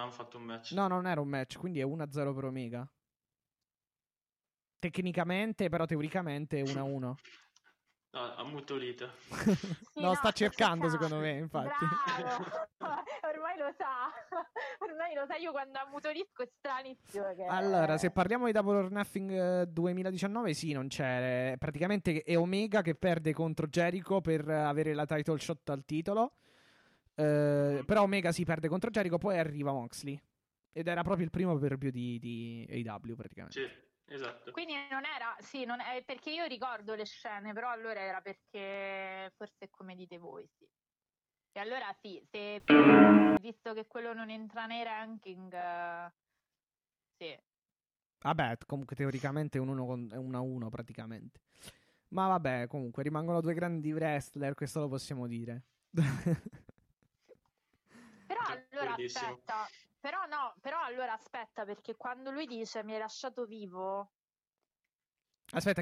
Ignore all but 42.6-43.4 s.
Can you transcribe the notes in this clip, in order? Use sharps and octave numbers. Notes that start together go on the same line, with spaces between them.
D3
C#3
G#2